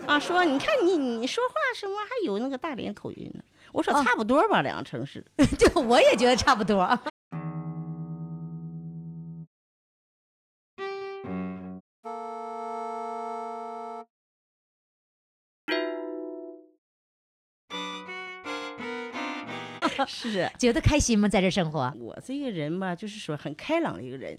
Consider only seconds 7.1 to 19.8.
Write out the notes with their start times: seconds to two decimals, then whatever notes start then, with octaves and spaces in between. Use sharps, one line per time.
7.32 E2 D#3
10.78 G4
11.23 F#2
12.05 A#3 A4
15.68 D#4 F4 F#4 B4 E5
17.69 F#3 D4 B4 D6 D#6
18.07 F#4
18.44 D4 A#4 C5 F5 F#5 G#5
18.77 B3 A#4
19.11 B3 C4 D4 D#4 F4
19.45 A#2 E3 B3 D#4 G4 G#4